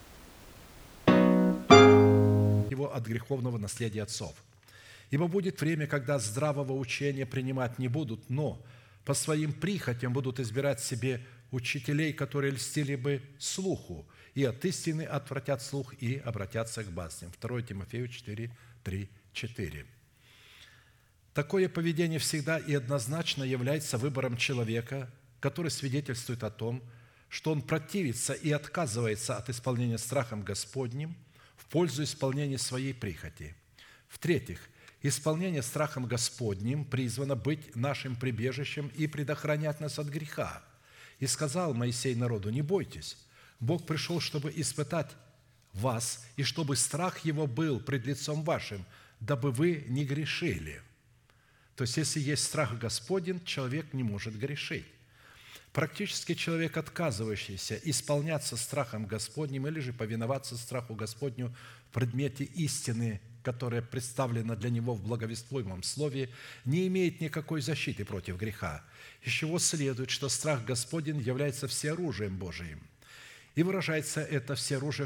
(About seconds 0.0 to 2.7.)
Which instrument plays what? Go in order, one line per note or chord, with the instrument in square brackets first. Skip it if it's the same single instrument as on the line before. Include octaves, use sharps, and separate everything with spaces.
[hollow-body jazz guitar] F#3 B3 D#4
[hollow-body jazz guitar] G#2 C4 [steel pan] G#4 F5 D6